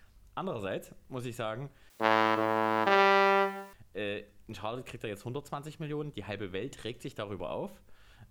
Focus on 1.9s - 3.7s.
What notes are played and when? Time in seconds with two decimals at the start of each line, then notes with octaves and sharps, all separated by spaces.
2.01 A2
2.37 A2
2.86 G3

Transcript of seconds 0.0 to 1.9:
Andererseits muss ich sagen,